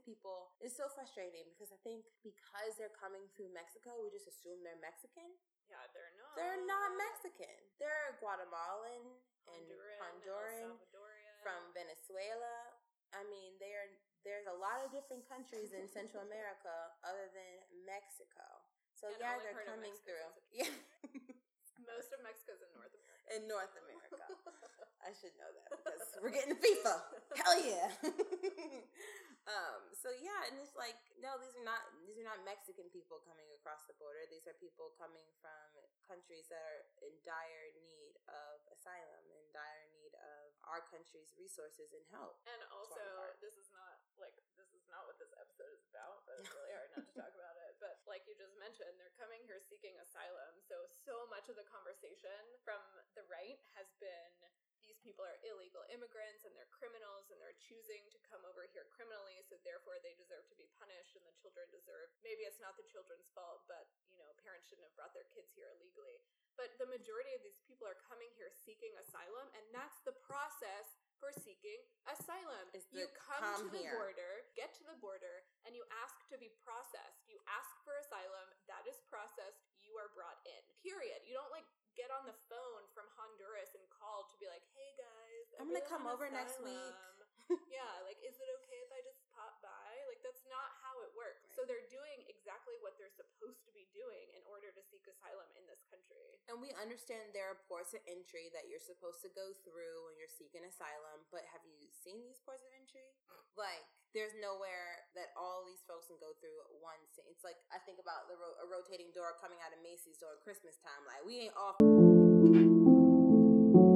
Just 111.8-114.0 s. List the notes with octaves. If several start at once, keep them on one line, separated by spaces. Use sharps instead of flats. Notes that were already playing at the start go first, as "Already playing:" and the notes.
Already playing: A3 D4
F3
E4
C4
A3
F#3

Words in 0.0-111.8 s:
people, it's so frustrating because I think because they're coming through Mexico, we just assume they're Mexican. Yeah, they're not. They're not Mexican. They're Guatemalan and Honduran, Honduran from Venezuela. I mean, there there's a lot of different countries in Central America other than Mexico. So And yeah, they're coming through. Yeah. Most of Mexico's in North America. in North America. I should know that because we're getting FIFA. Hell yeah. Um, so yeah, and it's like, no, these are not these are not Mexican people coming across the border. These are people coming from countries that are in dire need of asylum, in dire need of our country's resources and help. And also, this is not like this is not what this episode is about, but it's really hard not to talk about it. But like you just mentioned, they're coming here seeking asylum. So so much of the conversation from the right has been these people are illegal immigrants and they're criminals and they're choosing to come over here criminally so therefore they deserve to be punished and the children deserve maybe it's not the children's fault but you know parents shouldn't have brought their kids here illegally but the majority of these people are coming here seeking asylum and that's the process for seeking asylum. you come, to the here. border, get to the border, and you ask to be processed. You ask for asylum, that is processed, you are brought in. Period. You don't like get on the phone from Honduras and call to be like, "Hey guys, I am really gonna come over asylum. next week." yeah, like, is it okay if I just pop by? Like, that's not how it works. Right. So they're doing exactly what they're supposed to be doing in order to seek asylum in this country. And we understand there are ports of entry that you're supposed to go through when you're seeking asylum, but have you seen these ports of entry? Like, there's nowhere that all these folks can go through at once. It's like I think about the ro- a rotating door coming out of Macy's during Christmas time. Like, we ain't all